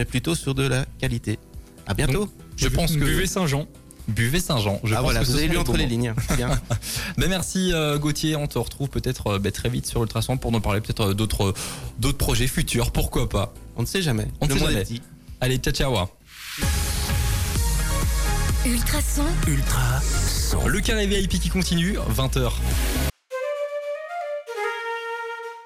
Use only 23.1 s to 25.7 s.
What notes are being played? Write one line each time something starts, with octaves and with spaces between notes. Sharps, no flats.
C5
D5
D5
D5
D5
D#5
F5
D5
A#4
G#4
A#4
A#4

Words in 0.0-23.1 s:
plutôt sur de la qualité. À bientôt. Je pense que Buvez Saint-Jean. buvez Saint-Jean. Je ah pense voilà, que vous avez lu entre les lignes. Bien. Ben merci euh, Gauthier, on te retrouve peut-être euh, ben, très vite sur Ultrason pour nous parler peut-être d'autres d'autres projets futurs, pourquoi pas. On ne sait jamais. On ne Le sait jamais. Allez, ciao ciao. Ultrason, Ultra son. Le carré VIP qui continue, 20h.